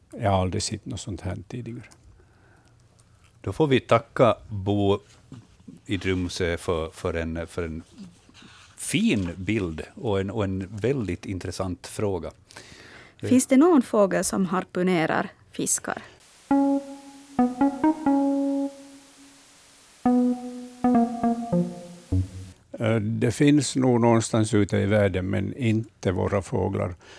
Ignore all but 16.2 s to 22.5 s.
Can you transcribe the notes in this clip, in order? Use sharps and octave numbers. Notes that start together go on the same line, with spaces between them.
C#4
B3
C#4
D#4
C#4
B3
B3
A#3
A#3
F3
F#2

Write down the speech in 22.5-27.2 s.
Eh, Det finns nog någonstans ute i världen, men inte våra fåglar.